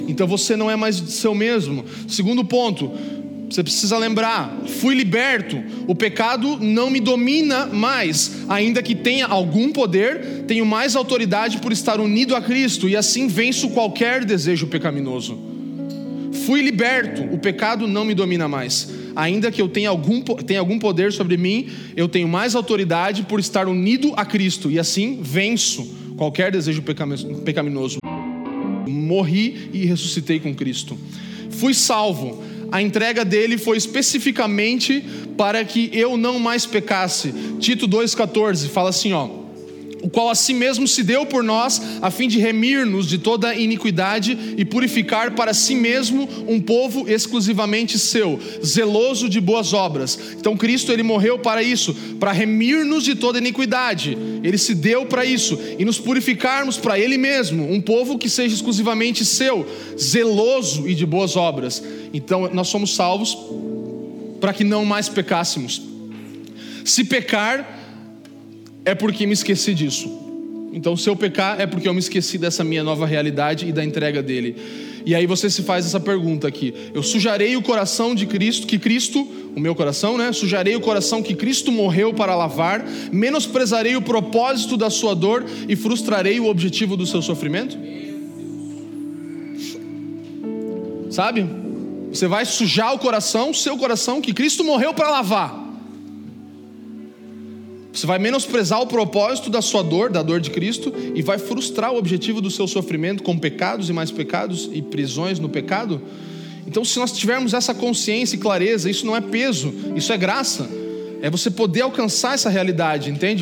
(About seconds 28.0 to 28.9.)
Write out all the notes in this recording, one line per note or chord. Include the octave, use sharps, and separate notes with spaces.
E2 C4 D#4 D5 A#5
B3 G#4
A3 C#4 E4 G4 B4
G3 A#3 A#4 D5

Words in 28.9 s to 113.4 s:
Morri e ressuscitei com Cristo. Fui salvo a entrega dele foi especificamente para que eu não mais pecasse. Tito 2,14 fala assim: ó. O qual a si mesmo se deu por nós, a fim de remir-nos de toda iniquidade e purificar para si mesmo um povo exclusivamente seu, zeloso de boas obras. Então Cristo ele morreu para isso, para remir-nos de toda iniquidade. Ele se deu para isso e nos purificarmos para ele mesmo, um povo que seja exclusivamente seu, zeloso e de boas obras. Então nós somos salvos para que não mais pecássemos. Se pecar, é porque me esqueci disso. Então, se eu pecar, é porque eu me esqueci dessa minha nova realidade e da entrega dele. E aí você se faz essa pergunta aqui: eu sujarei o coração de Cristo, que Cristo, o meu coração, né? Sujarei o coração que Cristo morreu para lavar, menosprezarei o propósito da sua dor e frustrarei o objetivo do seu sofrimento? Sabe? Você vai sujar o coração, seu coração, que Cristo morreu para lavar. Você vai menosprezar o propósito da sua dor, da dor de Cristo, e vai frustrar o objetivo do seu sofrimento com pecados e mais pecados e prisões no pecado? Então, se nós tivermos essa consciência e clareza, isso não é peso, isso é graça. É você poder alcançar essa realidade, entende?